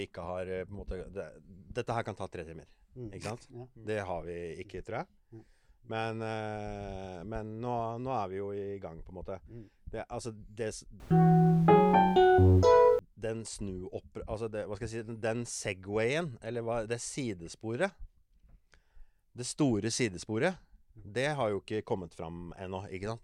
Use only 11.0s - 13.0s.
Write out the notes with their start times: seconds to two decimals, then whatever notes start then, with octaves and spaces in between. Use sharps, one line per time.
11.11 E3 F#4
11.68 F#3 G#4
11.93 G5 A5
12.16 F#4 F#5
12.38 F#2
12.63 A4 B4 E5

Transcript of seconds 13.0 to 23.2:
den snu. Altså, det, hva skal jeg si Den Segwayen, eller hva Det sidesporet. Det store sidesporet. Det har jo ikke kommet fram ennå, ikke sant?